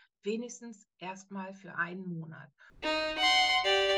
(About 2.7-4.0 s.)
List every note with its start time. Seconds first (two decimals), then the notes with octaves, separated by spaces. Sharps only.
2.83 D#4
3.18 F#5 C6
3.64 G4 D5